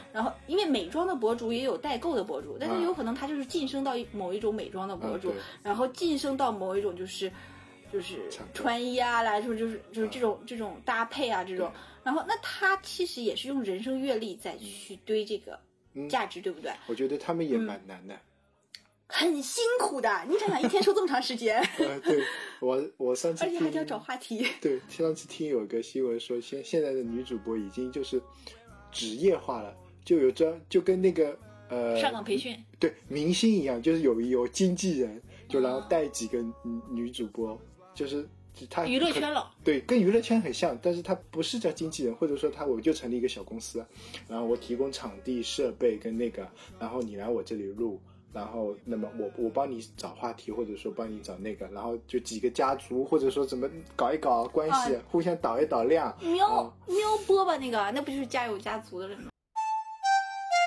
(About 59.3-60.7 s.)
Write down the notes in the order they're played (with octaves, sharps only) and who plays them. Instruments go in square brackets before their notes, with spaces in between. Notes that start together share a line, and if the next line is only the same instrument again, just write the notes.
[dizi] A5
G5
F5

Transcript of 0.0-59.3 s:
然后因为美妆的博主也有代购的博主，但是有可能他就是晋升到某一种美妆的博主，然后晋升到某一种就是就是穿衣啊啦，就是就是就是这种这种搭配啊这种。然后那他其实也是用人生阅历再去堆这个价值，对不对？我觉得他们也蛮难的。很辛苦的，你想想，一天说这么长时间。呃，对我我上次而且还要找话题。对，上次听有个新闻说，现现在的女主播已经就是职业化了，就有专就跟那个呃上岗培训对明星一样，就是有有经纪人，就然后带几个女主播，就是他娱乐圈了。对，跟娱乐圈很像，但是他不是叫经纪人，或者说他我就成立一个小公司，然后我提供场地设备跟那个，然后你来我这里录。然后，那么我我帮你找话题，或者说帮你找那个，然后就几个家族，或者说怎么搞一搞关系，互相导一导量。喵喵播吧，那个那不就是家有家族的人吗？